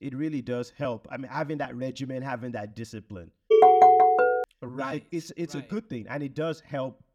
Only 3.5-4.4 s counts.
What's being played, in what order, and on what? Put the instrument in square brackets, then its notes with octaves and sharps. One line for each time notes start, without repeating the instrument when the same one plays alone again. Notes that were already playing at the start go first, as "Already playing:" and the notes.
Already playing: [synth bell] F#4 A4 [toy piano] G#4
[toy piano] F#5
F#5
F#5
B4